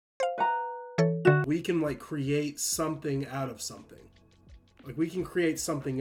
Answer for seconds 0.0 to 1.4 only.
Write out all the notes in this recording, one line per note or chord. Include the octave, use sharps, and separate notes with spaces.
C5 F5
B4 F#5 A#5
E3 A4 C#5
D3 F#4 F#5 E7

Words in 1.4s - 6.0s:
we can like create something out of something. Like we can create something